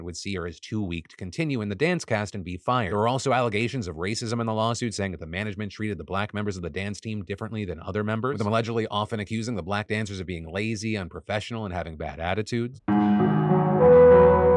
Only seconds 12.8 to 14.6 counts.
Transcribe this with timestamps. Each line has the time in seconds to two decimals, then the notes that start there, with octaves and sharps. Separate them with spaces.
12.88 G#2
13.19 G#1
13.49 F#3
13.80 E2 B4
14.11 F#3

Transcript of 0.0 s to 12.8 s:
would see her as too weak to continue in the dance cast and be fired. There were also allegations of racism in the lawsuit, saying that the management treated the black members of the dance team differently than other members, with them allegedly often accusing the black dancers of being lazy, unprofessional, and having bad attitudes.